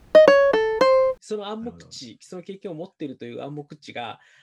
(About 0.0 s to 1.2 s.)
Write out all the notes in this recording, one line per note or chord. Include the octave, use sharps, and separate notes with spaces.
D#5
C#5
A4
C5